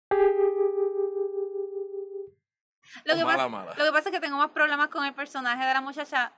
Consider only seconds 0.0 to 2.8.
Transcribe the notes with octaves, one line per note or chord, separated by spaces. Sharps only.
G4 G#4